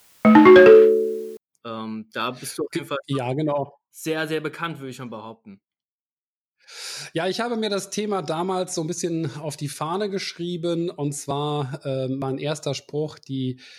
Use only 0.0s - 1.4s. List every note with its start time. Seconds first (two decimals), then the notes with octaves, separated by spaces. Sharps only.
0.25 A3
0.35 D#4
0.45 F#4
0.56 C#5
0.66 A4